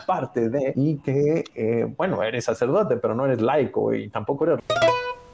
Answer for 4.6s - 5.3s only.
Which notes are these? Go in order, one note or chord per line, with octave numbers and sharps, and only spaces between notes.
D#5
F5
E4
B4